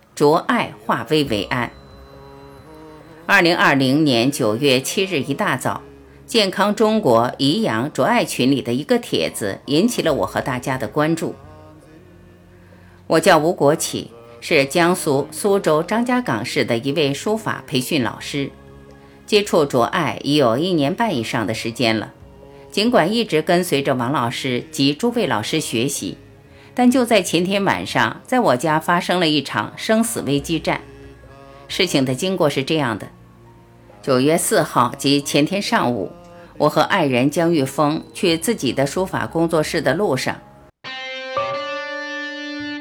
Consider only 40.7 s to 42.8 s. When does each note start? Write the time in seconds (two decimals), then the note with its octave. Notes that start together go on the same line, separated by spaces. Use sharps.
40.86 C4
41.37 C3 C#5 D6
41.54 D4